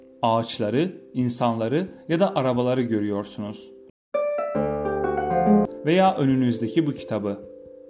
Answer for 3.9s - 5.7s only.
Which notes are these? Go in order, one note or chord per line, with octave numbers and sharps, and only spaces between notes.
D5
E5
D2
G4
F#4
F#5
F3
G#3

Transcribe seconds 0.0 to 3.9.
ağaçları, insanları ya da arabaları görüyorsunuz